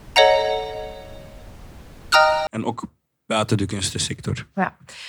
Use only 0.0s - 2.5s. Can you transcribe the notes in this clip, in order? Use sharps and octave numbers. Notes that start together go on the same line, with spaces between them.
A4 C#5 D#5 F#5 A#5
D#5 G5 A#5 D#6 F6 F#6